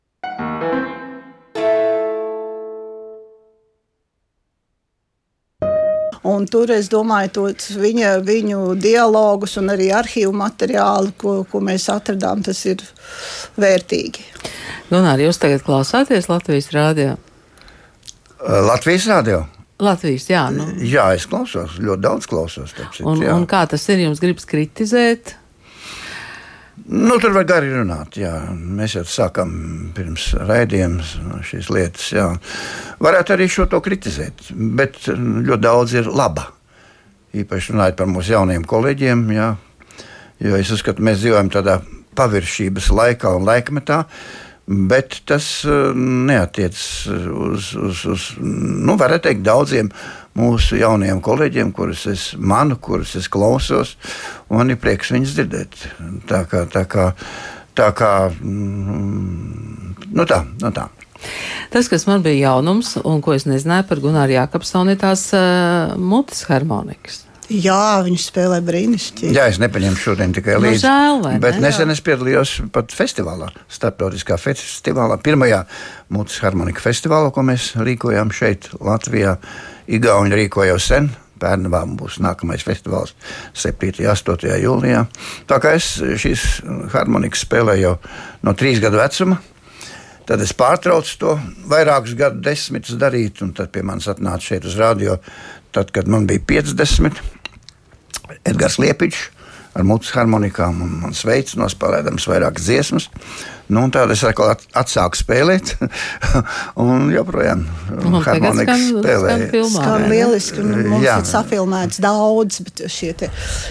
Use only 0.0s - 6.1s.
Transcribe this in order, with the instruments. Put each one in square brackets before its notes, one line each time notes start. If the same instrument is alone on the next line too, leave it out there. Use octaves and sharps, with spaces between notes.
[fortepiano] F#5
D#2
E3
C4
[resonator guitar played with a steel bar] A3 E4 F4 A4
[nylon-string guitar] D#5